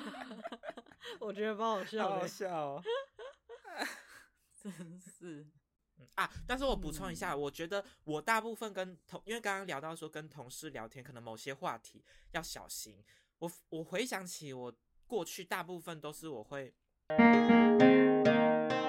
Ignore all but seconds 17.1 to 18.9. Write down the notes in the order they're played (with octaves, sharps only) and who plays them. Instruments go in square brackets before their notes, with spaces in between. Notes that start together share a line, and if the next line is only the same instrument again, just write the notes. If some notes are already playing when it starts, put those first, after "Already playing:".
Already playing: [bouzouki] D#3
[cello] A#3
[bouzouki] G#4
[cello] A#3
[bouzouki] D#3 [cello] C4
[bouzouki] D#3 [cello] A#3
[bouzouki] C4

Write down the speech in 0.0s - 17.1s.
我觉得蛮好笑，好笑哦，真是。啊，但是我补充一下，我觉得我大部分跟同，因为刚刚聊到说跟同事聊天，可能某些话题要小心。我我回想起我过去大部分都是我会